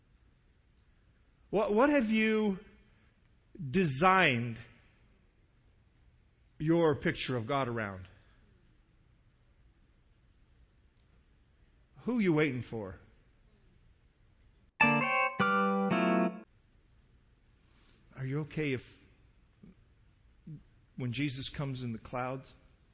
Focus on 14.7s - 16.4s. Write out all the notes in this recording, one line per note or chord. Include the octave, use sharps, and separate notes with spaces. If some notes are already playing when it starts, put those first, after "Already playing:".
D3 A#3 D5 A5
C5 C#5 G5
G3 B4 D6 F6
F#3 A3 B3 E4 F4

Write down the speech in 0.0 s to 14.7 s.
What, what have you designed your picture of God around? Who are you waiting for?